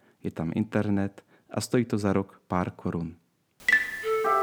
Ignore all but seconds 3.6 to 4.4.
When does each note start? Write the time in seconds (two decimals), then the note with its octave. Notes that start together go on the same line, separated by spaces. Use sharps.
3.69 A6 B6
4.04 A4
4.24 G4 E5